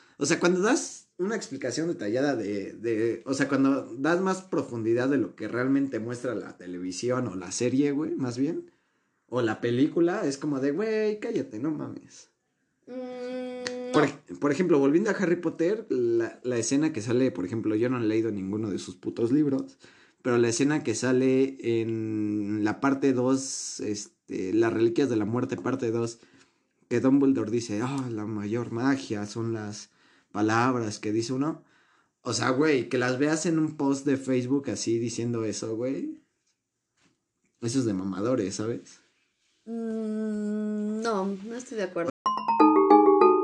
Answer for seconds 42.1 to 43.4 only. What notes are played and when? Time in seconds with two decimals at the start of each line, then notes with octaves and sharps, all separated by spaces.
42.26 C6
42.37 B5
42.48 A#5
42.60 D#4 A4 A5
42.76 G4
42.90 D#4 G#4 G#5
43.06 G4
43.21 F#4 A4 A5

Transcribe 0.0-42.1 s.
O sea, cuando das una explicación detallada de, de, o sea, cuando das más profundidad de lo que realmente muestra la televisión o la serie, güey, más bien, o la película, es como de, güey, cállate, no mames. Mm, Por, no. ej- por ejemplo, volviendo a Harry Potter, la, la escena que sale, por ejemplo, yo no he leído ninguno de sus putos libros, pero la escena que sale en la parte 2, este, las reliquias de la muerte, parte 2, que Dumbledore dice, ah, la mayor magia son las palabras que dice uno. O sea, güey, que las veas en un post de Facebook así diciendo eso, güey. Eso es de mamadores, ¿sabes? Mm, no, no estoy de acuerdo.